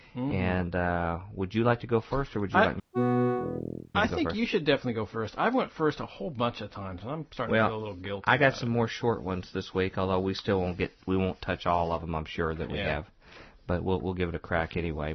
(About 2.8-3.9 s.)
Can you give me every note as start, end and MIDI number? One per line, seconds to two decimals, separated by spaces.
2.96 3.29 47
2.96 3.57 59
2.96 3.55 66
3.37 3.79 28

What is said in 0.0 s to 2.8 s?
And uh, would you like to go first, or would you I, like me to